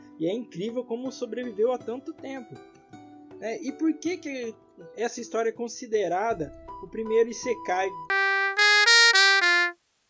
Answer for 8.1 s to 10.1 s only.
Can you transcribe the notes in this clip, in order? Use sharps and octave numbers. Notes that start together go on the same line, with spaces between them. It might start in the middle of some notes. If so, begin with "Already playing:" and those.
Already playing: G4
G#4
A#4
G4
F4